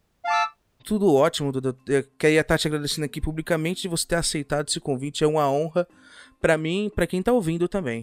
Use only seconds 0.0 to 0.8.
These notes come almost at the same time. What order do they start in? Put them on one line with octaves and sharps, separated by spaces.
F5 A5 D6 E6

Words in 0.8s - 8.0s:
Tudo ótimo, Duda. Eu queria estar te agradecendo aqui publicamente de você ter aceitado esse convite. É uma honra pra mim e pra quem tá ouvindo também.